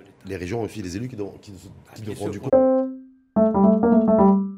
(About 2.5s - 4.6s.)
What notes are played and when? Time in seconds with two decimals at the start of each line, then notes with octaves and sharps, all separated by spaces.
2.53 C4
3.36 A3
3.54 G3
3.64 A3
3.83 A#3
3.92 A3
4.08 A3
4.18 G3